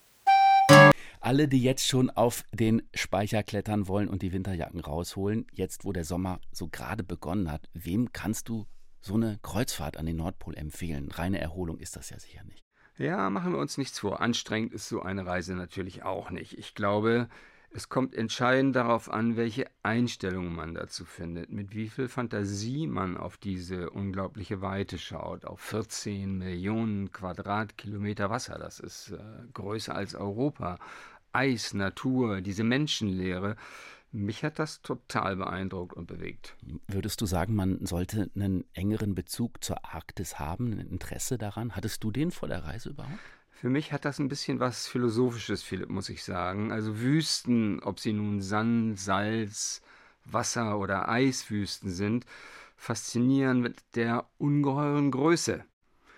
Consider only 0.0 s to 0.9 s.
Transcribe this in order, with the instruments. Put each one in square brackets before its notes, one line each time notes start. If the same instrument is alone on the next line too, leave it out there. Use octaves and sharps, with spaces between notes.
[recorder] G5
[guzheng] D3 G3 A3 [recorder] C#5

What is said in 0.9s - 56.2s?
Alle, die jetzt schon auf den Speicher klettern wollen und die Winterjacken rausholen, jetzt wo der Sommer so gerade begonnen hat, wem kannst du so eine Kreuzfahrt an den Nordpol empfehlen? Reine Erholung ist das ja sicher nicht. Ja, machen wir uns nichts vor. Anstrengend ist so eine Reise natürlich auch nicht. Ich glaube, es kommt entscheidend darauf an, welche Einstellung man dazu findet, mit wie viel Fantasie man auf diese unglaubliche Weite schaut, auf 14 Millionen Quadratkilometer Wasser, das ist äh, größer als Europa, Eis, Natur, diese Menschenlehre. Mich hat das total beeindruckt und bewegt. Würdest du sagen, man sollte einen engeren Bezug zur Arktis haben, ein Interesse daran? Hattest du den vor der Reise überhaupt? Für mich hat das ein bisschen was Philosophisches, Philipp, muss ich sagen. Also Wüsten, ob sie nun Sand, Salz, Wasser oder Eiswüsten sind, faszinieren mit der ungeheuren Größe,